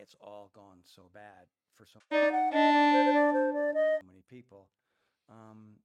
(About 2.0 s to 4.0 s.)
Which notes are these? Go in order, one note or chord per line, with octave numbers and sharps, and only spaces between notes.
D#4 D5
F#5
D4 D#5
D5
C5
C5
D5
C5
D5
D#5